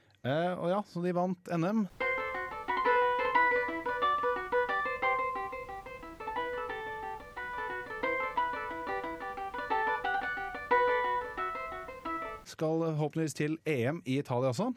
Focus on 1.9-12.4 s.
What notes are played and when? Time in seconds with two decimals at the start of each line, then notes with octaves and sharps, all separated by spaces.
2.00 F#4 C5 C6
2.18 A4 D5
2.34 F#4
2.51 A4 D5
2.68 F#4 B5
2.77 C6
2.85 A4 B4 C5 B5
3.02 F#4
3.19 A4 C5
3.25 C6
3.34 E4 B4 B5
3.51 B4 D5
3.68 E4
3.86 B4 D5
4.02 F#4 D5 D6
4.18 B4 D5
4.36 F#4
4.52 B4 D5
4.69 G4 D5 D6
4.85 C5
5.02 G4 C5 C6
5.19 C5
5.35 G4
5.52 C5
5.69 G4
5.86 C5
6.03 E4
6.20 A4 D5
6.27 A5
6.36 E4 B4 B5
6.53 A4 D5
6.69 G4 A4 A5
6.86 D5
7.03 G4
7.20 D5
7.36 F#4 B4 B5
7.53 A4 D5
7.70 F#4
7.86 A4 D5
8.03 E4 C5 C6
8.20 A4 D5
8.36 E4 B4 B5
8.53 A4 D5
8.70 E4
8.87 G4 D5
9.04 E4
9.20 G4 D5
9.37 G4
9.54 B4 D5
9.70 G4 A4 A5
9.87 B4 D5
10.04 G4 F#5
10.14 G5
10.21 D5 F#5
10.37 G4
10.54 D5
10.71 F#4 B4 B5
10.87 A4 D5
11.04 F#4
11.21 A4 D5
11.37 F#4 E5
11.55 C5
11.72 F#4
11.88 C5
12.05 E4 E5
12.22 A4 D5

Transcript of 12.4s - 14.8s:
Skal forhåpentligvis til EM i Italia også.